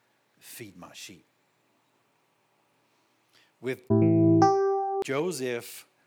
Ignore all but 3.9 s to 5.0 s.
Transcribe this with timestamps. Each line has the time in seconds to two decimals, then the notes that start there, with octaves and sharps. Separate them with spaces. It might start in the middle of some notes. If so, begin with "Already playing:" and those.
Already playing: A2 E4 G4
4.02 E3
4.42 G4